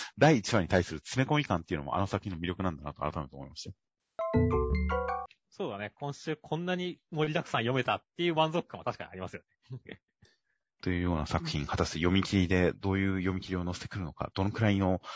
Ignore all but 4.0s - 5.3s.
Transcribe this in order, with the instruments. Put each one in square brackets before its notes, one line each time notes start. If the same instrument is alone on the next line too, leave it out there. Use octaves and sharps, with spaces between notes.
[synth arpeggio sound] E5 C6
F2 A#2 D3 B3 A4 B6
C2 F#4 A4 C6 D6
D2 F#3 C7
B4 C5 F#5 B5 C#6 F6
F#5 G5 C#6 D6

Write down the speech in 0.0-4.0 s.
第一話に対する詰め込み感っていうのもあの作品の魅力なんだなと改めて思いましたよ。